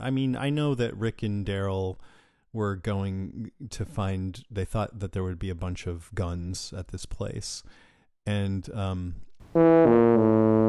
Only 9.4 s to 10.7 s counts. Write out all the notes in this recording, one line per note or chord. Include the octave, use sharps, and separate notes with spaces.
E3
A#2
A2